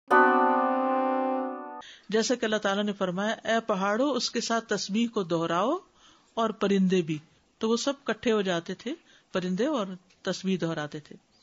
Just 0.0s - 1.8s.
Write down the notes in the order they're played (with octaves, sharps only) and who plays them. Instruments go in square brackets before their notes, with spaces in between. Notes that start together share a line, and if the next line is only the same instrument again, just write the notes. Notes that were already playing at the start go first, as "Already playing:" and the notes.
[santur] B3 D4 F#4 [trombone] C4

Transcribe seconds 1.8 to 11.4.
جیسے کہ اللہ تعالیٰ نے فرمایا، اے پہاڑوں، اس کے ساتھ تصویر کو دوہراؤ اور پرندے بھی۔ تو وہ سب کٹھے ہو جاتے تھے، پرندے اور تصویر دہراتے تھے۔